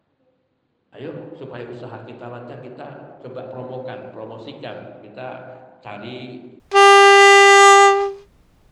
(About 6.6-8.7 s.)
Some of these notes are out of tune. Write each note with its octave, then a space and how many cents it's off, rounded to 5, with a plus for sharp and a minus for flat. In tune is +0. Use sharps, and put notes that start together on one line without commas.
G4 +25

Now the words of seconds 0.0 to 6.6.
Ayo supaya usaha kita lancar kita coba promokan, promosikan, kita cari